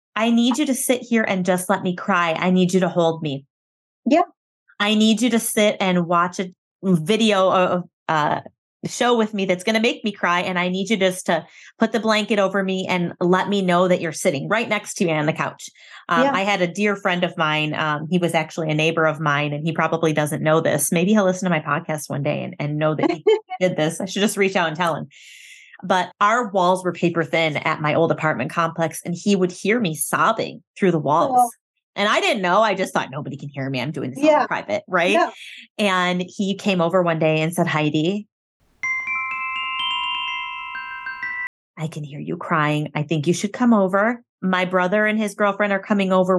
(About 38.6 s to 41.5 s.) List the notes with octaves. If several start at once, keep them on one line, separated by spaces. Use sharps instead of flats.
C6 C7
C6
D7
E6
C6 E7
E6
F7
C6
B5 G7
F7
B5
F7
B5 E7
B5 C7
E6
E6
G6
G6
G6
G6 B6